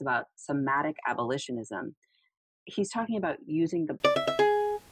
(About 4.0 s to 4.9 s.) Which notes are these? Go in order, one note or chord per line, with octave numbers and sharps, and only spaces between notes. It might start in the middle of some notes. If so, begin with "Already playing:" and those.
D5
E5
E5
G#4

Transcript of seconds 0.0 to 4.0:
about somatic abolitionism. He's talking about using the